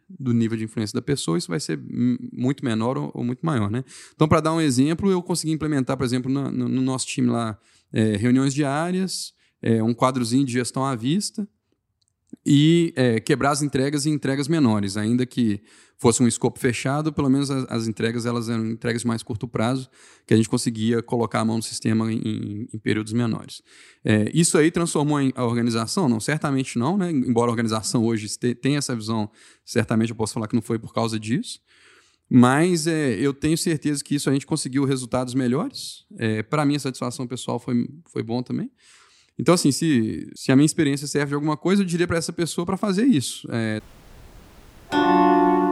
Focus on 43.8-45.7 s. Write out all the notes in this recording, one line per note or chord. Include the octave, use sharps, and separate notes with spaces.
F#3 D4 F4 F#4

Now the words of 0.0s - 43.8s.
do nível de influência da pessoa, isso vai ser muito menor ou, ou muito maior. Né? Então, para dar um exemplo, eu consegui implementar, por exemplo, no, no, nosso time lá é, reuniões diárias, é, um quadrozinho de gestão à vista e é, quebrar as entregas em entregas menores, ainda que fosse um escopo fechado, pelo menos as, as, entregas elas eram entregas mais curto prazo, que a gente conseguia colocar a mão no sistema em, em períodos menores. É, isso aí transformou a organização? Não, certamente não, né? embora a organização hoje tenha essa visão, certamente eu posso falar que não foi por causa disso, mas é, eu tenho certeza que isso a gente conseguiu resultados melhores. É, Para mim, a satisfação pessoal foi, foi bom também. Então, assim, se, se a minha experiência serve de alguma coisa, eu diria para essa pessoa para fazer isso. É,